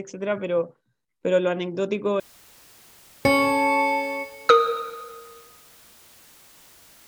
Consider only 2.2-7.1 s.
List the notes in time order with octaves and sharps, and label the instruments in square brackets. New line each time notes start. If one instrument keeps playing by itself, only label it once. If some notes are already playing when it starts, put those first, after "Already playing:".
[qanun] C#4 [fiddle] A4 A5 [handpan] C#5 [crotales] C#7
[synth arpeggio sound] A#4 D#6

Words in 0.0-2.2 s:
etcétera, pero, pero lo anecdótico